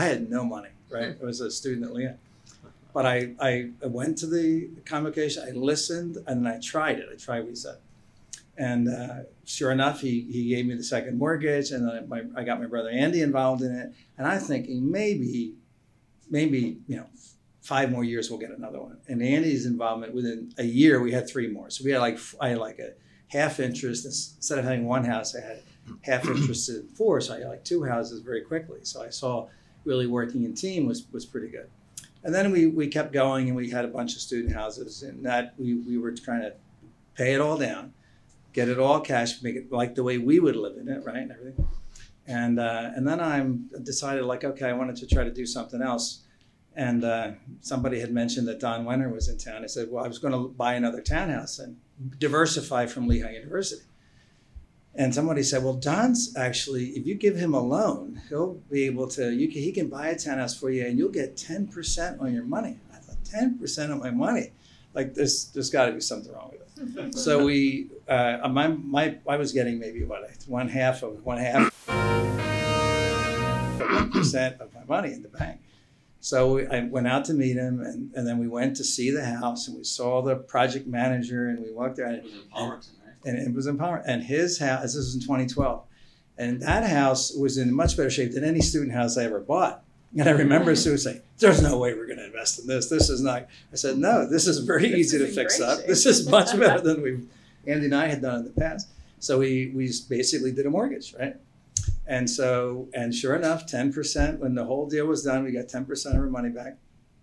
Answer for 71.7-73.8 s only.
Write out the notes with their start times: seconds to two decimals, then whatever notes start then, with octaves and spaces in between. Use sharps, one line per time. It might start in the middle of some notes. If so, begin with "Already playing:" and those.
71.88 G#1 B2 C4 F4 A#4
72.39 A1 D2 G#2 A#3 D#4
73.34 B1 A#2